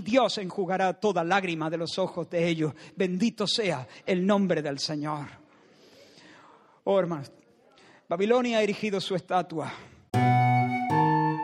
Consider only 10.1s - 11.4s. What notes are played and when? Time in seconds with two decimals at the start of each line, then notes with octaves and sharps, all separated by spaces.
10.14 B2 F#5
10.90 D#3 A5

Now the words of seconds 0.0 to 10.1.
Dios enjugará toda lágrima de los ojos de ellos. Bendito sea el nombre del Señor. Oh, hermanos, Babilonia ha erigido su estatua